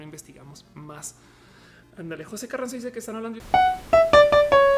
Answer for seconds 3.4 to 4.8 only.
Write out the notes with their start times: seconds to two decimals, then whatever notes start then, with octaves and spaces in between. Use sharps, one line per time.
3.54 F#5
3.93 E5
4.13 D5
4.32 D5
4.52 C#5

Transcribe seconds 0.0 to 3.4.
investigamos más. Ándale, José Carranza dice que están hablando, yo